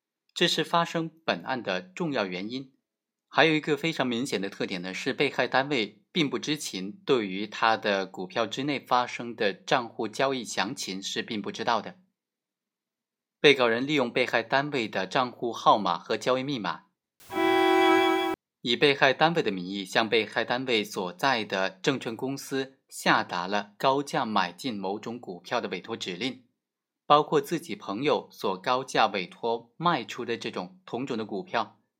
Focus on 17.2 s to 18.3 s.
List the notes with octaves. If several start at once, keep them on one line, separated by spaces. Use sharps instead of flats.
E4 F#4 G5 G#6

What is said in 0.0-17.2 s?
这是发生本案的重要原因。还有一个非常明显的特点呢，是被害单位并不知情，对于他的股票之内发生的账户交易详情是并不知道的。被告人利用被害单位的账户号码和交易密码。